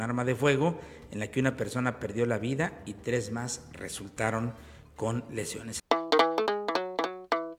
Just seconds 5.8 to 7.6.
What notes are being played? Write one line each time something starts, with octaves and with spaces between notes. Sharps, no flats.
E3
D#3
E3
A3
G#3
E3
F#3
E3
F#3
E3